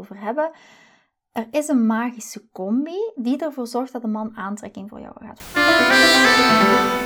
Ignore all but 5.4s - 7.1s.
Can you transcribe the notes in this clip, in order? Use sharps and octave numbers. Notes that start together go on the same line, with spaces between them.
D4 F4
E4
B3
C4 G4
E4
C4
B3 A4
B3
A3
G3
B3
B3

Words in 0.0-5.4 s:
over hebben. Er is een magische combi die ervoor zorgt dat de man aantrekking voor jou gaat